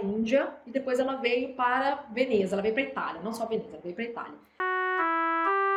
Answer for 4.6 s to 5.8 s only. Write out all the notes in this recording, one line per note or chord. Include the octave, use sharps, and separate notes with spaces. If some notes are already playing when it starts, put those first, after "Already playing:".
Already playing: F#4
E4
G4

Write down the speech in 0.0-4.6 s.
Índia e depois ela veio para Veneza, ela veio para Itália, não só Veneza, ela veio para Itália.